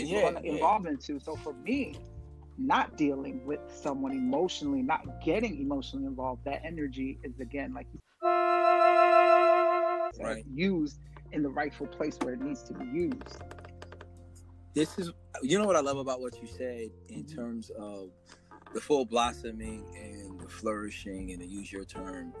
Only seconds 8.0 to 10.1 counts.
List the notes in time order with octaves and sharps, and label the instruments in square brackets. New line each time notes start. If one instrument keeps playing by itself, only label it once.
[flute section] F4 E5 E6